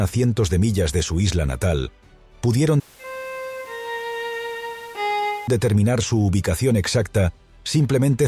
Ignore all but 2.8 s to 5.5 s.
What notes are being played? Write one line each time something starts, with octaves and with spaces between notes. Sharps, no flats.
C5
A#4
G#4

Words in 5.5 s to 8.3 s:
determinar su ubicación exacta simplemente